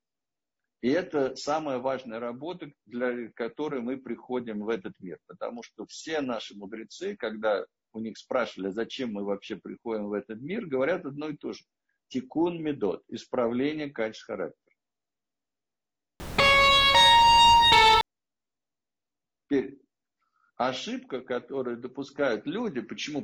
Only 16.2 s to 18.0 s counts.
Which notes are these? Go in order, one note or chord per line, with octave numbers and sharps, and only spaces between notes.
C#5
A#5
A4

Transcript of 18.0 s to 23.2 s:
Теперь, ошибка, которую допускают люди, почему?